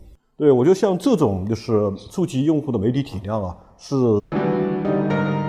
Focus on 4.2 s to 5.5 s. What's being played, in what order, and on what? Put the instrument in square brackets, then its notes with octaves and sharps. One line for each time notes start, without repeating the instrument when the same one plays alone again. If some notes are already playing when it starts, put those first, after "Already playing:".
[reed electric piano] D#3 D4 F#4 [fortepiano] E3 G3
[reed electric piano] D3 G3 [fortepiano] D#4
[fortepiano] G#2 A#4 A#5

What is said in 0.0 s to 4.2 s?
对我觉得像这种就是触及用户的媒体体量啊，是